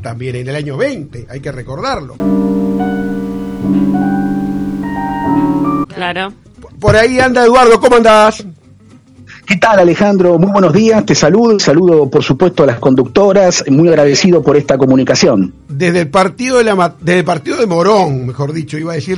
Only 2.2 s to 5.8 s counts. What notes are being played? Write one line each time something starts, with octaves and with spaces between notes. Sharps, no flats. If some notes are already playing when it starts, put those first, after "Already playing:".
Already playing: C#3 G3 A#3 D4 E5
F#5
D3 G3 C#4 E4
F#5
G5
A#5
G5
A#5
D3 F#3 C#4 E4
D6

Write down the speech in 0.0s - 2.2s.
también, en el año 20, hay que recordarlo.